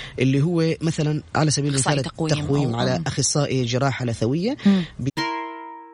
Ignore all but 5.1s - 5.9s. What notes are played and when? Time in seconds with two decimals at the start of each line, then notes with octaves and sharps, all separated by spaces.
5.17 E4 A#4 C6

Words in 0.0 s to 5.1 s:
اللي هو مثلا على سبيل المثال تقويم على أخصائي جراحة لثوية